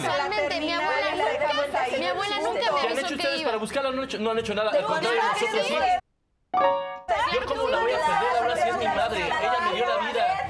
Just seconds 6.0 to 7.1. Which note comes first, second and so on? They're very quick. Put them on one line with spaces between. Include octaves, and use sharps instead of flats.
F#5 D6 C#5 A#5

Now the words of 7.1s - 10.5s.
Yo cómo la voy a perder ahora sí es mi madre. Ella me dio la vida.